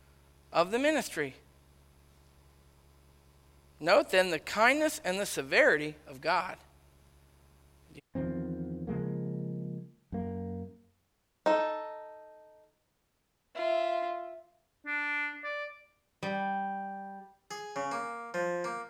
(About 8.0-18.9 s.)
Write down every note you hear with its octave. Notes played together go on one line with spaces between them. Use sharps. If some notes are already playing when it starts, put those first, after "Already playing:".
E2 D#3 F3 C4
C#3 F3 G#3 A#3
F#2 A#3
D#4 A4
F4 E5
D4
D5
G3
G#4
C#3
A#3
F3
A#3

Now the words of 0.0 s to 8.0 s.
of the ministry. Note then the kindness and the severity of God. Do